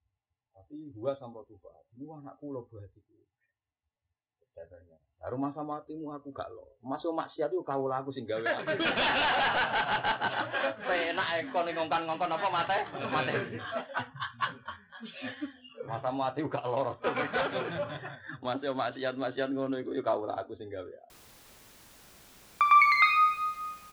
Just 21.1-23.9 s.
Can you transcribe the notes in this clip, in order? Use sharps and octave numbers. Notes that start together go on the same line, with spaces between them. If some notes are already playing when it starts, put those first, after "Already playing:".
D6
D6
C#7
C7
D#6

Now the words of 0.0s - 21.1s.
Tapi gua sampai tuh ini anakku lo buat itu. Katanya, rumah sama hatimu aku gak lo. Masuk maksiat itu kau laku sing gawe. Penak ekon ngongkan ngongkon apa mate? Mate. Masa mati gak loro. Masih maksiat maksiat ngono iku yo kau laku sing gawe.